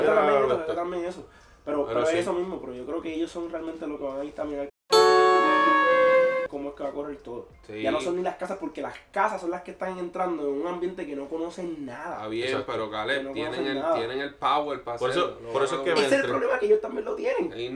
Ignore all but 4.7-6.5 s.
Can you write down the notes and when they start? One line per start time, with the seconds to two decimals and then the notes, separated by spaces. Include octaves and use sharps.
4.93 F#4 A4 C#5
5.43 D#4 D5
5.82 C5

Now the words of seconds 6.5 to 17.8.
cómo es que va a correr todo. Sí. Ya no son ni las casas, porque las casas son las que están entrando en un ambiente que no conocen nada. Está bien, Exacto. pero Caleb, no tienen, el, tienen el power para Por eso- hacerlo. Por eso es que me- Ese es el problema que ellos también lo tienen.